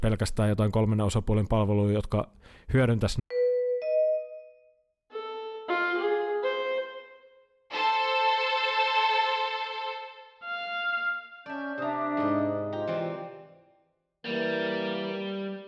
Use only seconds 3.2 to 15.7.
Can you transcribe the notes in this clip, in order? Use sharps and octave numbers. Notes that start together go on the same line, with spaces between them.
B4
D#5
A4
F4
G#4
C5
A4 C5
F5
C#4 D5 E5 A5 G6
C3 D4 E5 A#5 D#6
G#2 D#5
F4 G4 D#5 A#5
E3 C4 D5
E3 G3 A#3